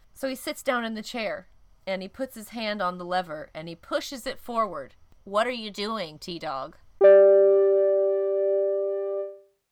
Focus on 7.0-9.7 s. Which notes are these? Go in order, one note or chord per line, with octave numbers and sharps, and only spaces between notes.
G4 D5